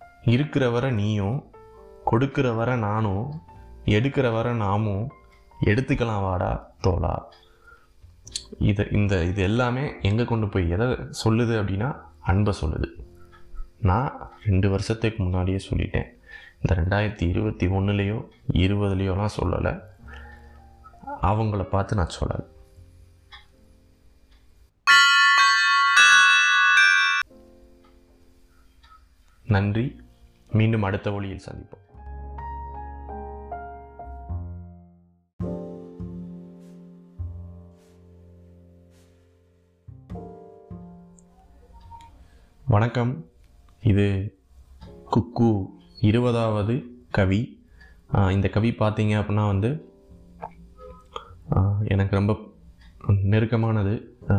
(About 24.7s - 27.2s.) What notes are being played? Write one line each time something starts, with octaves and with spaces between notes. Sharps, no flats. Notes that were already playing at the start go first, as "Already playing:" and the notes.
C#6 F6 A6 B6 F#7
C#6 G6 B6
D6 F#6 G#6 B6 E7
F#6 G#6
G6 D7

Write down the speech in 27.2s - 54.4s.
நன்றி. மீண்டும் அடுத்த ஒளியில் சந்திப்போம். வணக்கம். இது குக்கு இருபதாவது கவி. இந்த கவி பார்த்தீங்க அப்படின்னா வந்து எனக்கு ரொம்ப நெருக்கமானது.